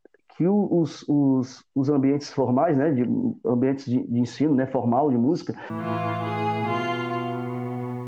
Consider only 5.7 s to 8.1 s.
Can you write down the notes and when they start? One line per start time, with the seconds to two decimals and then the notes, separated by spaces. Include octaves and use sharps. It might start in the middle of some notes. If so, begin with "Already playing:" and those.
Already playing: A2 E3
5.80 F4
6.24 G#4
6.67 B2 F4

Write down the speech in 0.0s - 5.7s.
que os, os, os ambientes formais, né, de, ambientes de, de ensino né, formal de música,